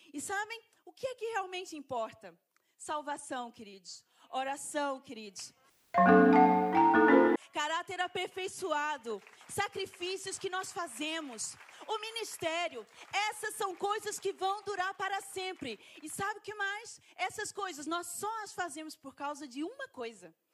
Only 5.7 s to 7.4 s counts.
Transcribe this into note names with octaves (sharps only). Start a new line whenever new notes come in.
F#3 F5
A#3 C4 D4 A4
F#5 A5
E4 G5 A#5
A#3 D#4 A4
C#4 F4 A#4 C5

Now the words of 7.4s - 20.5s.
Caráter aperfeiçoado. Sacrifícios que nós fazemos. O ministério. Essas são coisas que vão durar para sempre. E sabe o que mais? Essas coisas nós só as fazemos por causa de uma coisa.